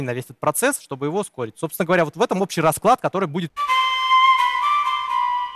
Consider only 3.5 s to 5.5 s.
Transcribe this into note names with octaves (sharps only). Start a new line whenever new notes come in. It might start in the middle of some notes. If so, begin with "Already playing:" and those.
D6
C6
B5
D6
C6
B5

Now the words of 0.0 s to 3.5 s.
на весь этот процесс, чтобы его ускорить. Собственно говоря, вот в этом общий расклад, который будет